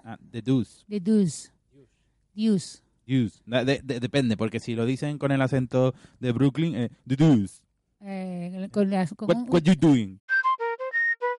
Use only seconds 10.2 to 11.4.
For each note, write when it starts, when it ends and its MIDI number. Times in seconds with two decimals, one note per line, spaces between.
10.30 10.40 91
10.44 10.54 84
10.59 10.74 70
10.79 10.92 72
10.92 11.12 94
11.21 11.32 71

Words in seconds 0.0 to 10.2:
Ah, The Deuce. The Deuce. Deuce. Deuce. Da- de- de- depende, porque si lo dicen con el acento de Brooklyn, eh, The Deuce. Eh, con la- con What, un, what you doing?